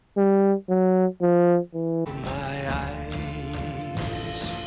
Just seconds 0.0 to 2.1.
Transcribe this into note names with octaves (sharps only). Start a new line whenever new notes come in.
G3
F#3
F3
E3